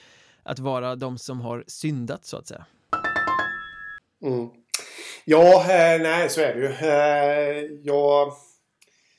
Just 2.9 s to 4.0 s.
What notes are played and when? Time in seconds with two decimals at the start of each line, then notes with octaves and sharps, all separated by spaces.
2.93 E6
3.04 A6
3.16 A6
3.27 C6
3.39 G#6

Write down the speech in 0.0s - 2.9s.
att vara de som har syndat så att säga.